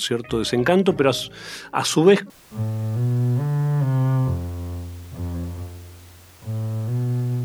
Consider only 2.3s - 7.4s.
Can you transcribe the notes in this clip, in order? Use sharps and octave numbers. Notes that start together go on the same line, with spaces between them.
A2
B2
D3
C3
F2
F2
A2
B2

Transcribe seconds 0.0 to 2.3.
cierto desencanto, pero a, su- a su vez